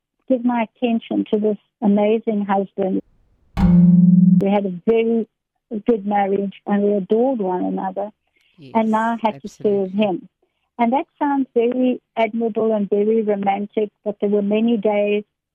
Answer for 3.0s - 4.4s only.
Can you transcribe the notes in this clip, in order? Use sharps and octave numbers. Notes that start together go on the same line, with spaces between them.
F3 G3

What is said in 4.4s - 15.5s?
We had a very good marriage and we adored one another Yes, and now I had to serve him. And that sounds very admirable and very romantic, but there were many days